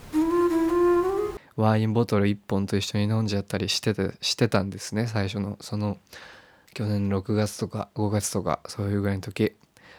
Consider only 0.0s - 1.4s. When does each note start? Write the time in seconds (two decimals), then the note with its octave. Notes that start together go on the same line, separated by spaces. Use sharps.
0.13 D#4
0.22 E4
0.31 F4
0.49 E4
0.69 F4
1.02 F#4
1.09 G4
1.18 G#4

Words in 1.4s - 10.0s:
ワインボトル1本と一緒に飲んじゃったりしててしてたんですね。最初のその 去年6月とか5月とかそういうぐらいの時。